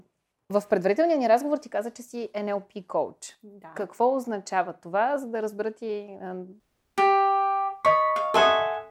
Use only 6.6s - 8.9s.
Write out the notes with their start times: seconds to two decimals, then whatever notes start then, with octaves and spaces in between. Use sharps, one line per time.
6.98 G4
7.85 D#5 B5 C#6
8.16 F5
8.34 A4 E5 F#5 G#5 C6 D#6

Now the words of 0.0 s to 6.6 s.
в предварителния ни разговор ти каза, че си NLP коуч. Да. Какво означава това, за да разберат и а,